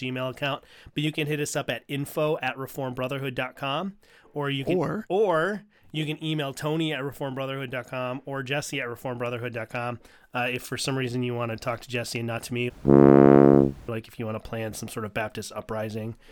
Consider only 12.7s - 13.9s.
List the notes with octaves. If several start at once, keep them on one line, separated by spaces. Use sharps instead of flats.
C#2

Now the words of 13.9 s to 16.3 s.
like if you want to plan some sort of Baptist uprising,